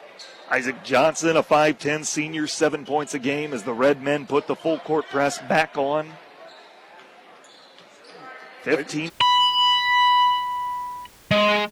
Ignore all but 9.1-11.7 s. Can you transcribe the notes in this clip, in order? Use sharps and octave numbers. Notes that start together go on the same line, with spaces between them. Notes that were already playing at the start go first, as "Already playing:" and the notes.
B5
G#3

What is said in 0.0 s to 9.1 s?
Isaac Johnson, a 5'10 senior, seven points a game as the Redmen put the full court press back on. 15